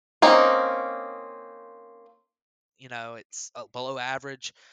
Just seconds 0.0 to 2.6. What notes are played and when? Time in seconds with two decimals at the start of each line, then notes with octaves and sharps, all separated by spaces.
0.22 A#3 C4 C#4 D#4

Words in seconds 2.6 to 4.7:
You know, it's uh, below average,